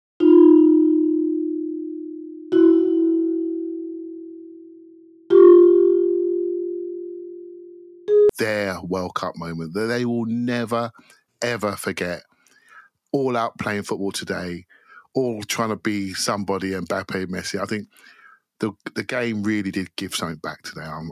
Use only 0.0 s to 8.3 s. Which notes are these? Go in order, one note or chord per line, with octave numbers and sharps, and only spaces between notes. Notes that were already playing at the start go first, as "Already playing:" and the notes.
D#4 F4
E4 F#4
F4 G4
G#4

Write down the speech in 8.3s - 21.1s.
their World Cup moment that they will never, ever forget. All out playing football today, all trying to be somebody, and Mbappe, Messi. I think the the game really did give something back today. I'm,